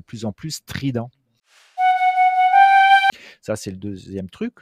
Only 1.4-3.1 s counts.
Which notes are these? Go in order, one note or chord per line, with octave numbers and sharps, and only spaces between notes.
F#5
F#5
F#5
F#5
G5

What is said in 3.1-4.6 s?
Ça, c'est le deuxième truc.